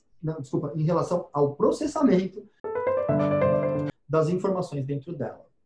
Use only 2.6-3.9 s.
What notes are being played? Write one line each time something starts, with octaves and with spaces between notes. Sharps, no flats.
A4
B4
C5
D5
G2 D3 E5
D5
D5
G2 D3 C5
D5
C5
D3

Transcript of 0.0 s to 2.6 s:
não, desculpa, em relação ao processamento